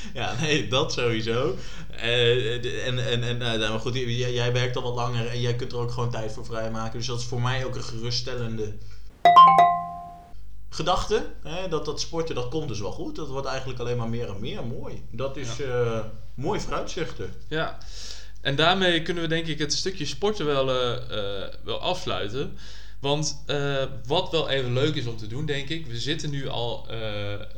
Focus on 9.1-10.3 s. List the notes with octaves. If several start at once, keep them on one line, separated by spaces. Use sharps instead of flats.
F5
C6
G5
F5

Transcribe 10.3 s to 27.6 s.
gedachte. Hè? Dat dat sporten, dat komt dus wel goed. Dat wordt eigenlijk alleen maar meer en meer mooi. Dat is eh, mooi vooruitzichten. Ja, en daarmee kunnen we denk ik het stukje sporten wel, eh, eh, wel afsluiten. Want eh, wat wel even leuk is om te doen, denk ik. We zitten nu al eh, eh,